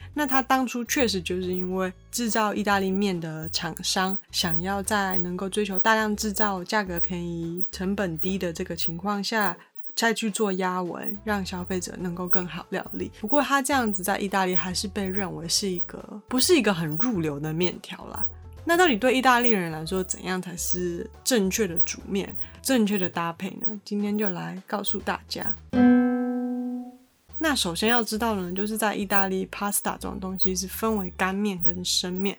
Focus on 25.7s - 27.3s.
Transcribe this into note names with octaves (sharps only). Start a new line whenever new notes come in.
B3 C4